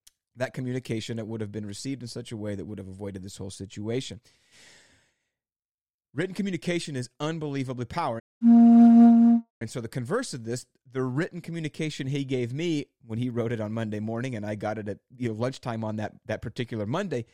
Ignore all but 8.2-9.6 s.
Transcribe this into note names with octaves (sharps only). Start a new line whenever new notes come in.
A#3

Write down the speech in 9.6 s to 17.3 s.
And so the converse of this, the written communication he gave me when he wrote it on Monday morning and I got it at you know, lunchtime on that, that particular Monday.